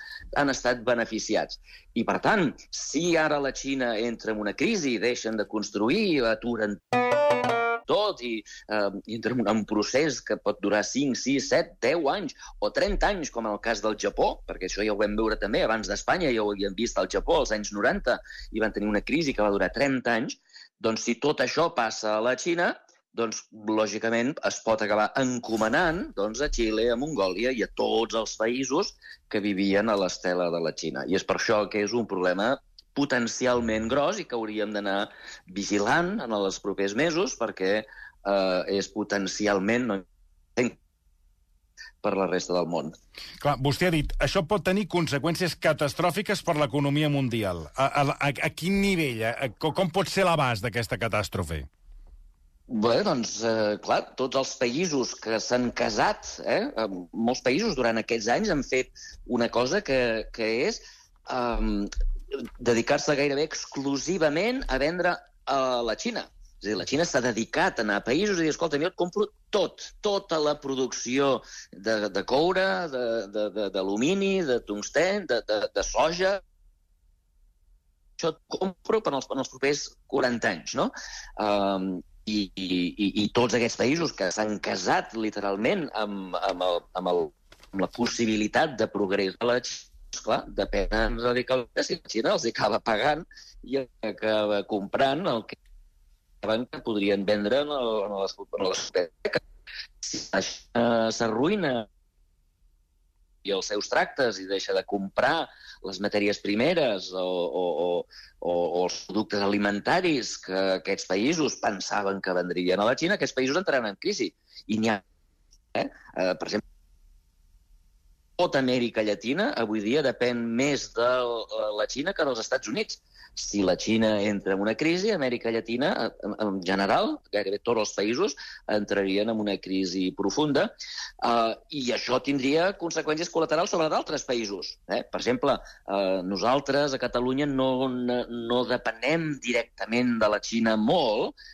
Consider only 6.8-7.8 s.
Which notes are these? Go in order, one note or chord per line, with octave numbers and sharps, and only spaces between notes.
B3
D4
B3
B3
A#3